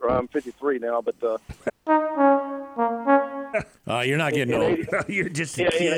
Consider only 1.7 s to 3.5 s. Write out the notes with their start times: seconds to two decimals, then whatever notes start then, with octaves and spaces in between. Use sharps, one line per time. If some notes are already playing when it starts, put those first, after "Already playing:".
1.88 D#4
2.18 C#4
2.78 A#3
3.07 C#4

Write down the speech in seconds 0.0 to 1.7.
Or I'm 53 now. But uh,